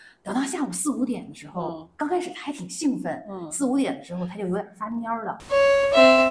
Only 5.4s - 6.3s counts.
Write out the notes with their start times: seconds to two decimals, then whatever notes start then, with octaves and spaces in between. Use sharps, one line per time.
5.51 C#5
5.93 C4 E5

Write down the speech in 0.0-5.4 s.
等到下午四五点的时候，刚开始他还挺兴奋。嗯，四五点的时候他就有点发蔫了。